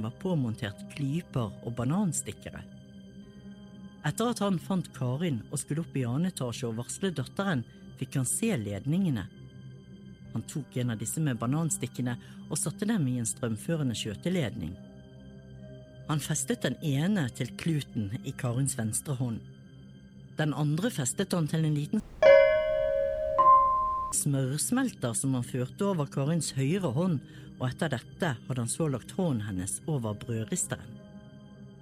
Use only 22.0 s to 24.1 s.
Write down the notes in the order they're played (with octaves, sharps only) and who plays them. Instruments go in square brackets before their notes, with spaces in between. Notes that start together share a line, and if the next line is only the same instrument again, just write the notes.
[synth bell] C#5 D#5
[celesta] C6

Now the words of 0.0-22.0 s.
var påmontert klyper og bananstikkere. Etter at han fant Karin og skulle opp i annen etasje og varsle datteren, fikk han se ledningene. Han tok en av disse med bananstikkene og satte dem i en strømførende skjøteledning. Han festet den ene til kluten i Karins venstre hånd. Den andre festet han til en liten